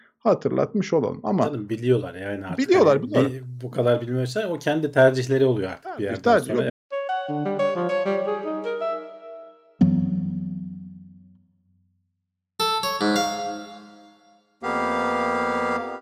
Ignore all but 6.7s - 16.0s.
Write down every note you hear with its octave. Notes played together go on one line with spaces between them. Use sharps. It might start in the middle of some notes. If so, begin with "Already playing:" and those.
C#5
F#5
D3
G3
C#5
F3
C#5
G3
G#4
D#4
A#4
E5
F#2 E3 F#3 B3
A4
C#5
G#2
F5
F2 A#3 B3 G4 F5